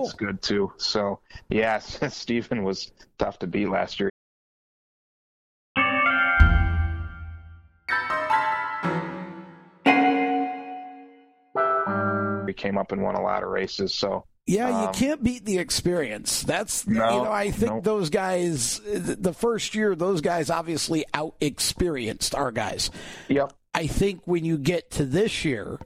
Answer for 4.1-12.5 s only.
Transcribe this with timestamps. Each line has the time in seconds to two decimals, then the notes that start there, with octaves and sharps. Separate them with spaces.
5.77 C4 C#5 D5
6.06 F5 G5
6.40 E2
7.89 B5 E6 G6 A6 A#6 C#7
8.10 D#5 C6 E6
8.30 A5 B5 C6 F6 G#6 B6
8.52 E6
8.83 F2 E3 F#3
9.86 C#4 A#4 F#5 G#5 C6
11.55 G4 B4 E5
11.87 G#2 G3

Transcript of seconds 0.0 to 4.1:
that's good too. So yes, Stephen was tough to beat last year.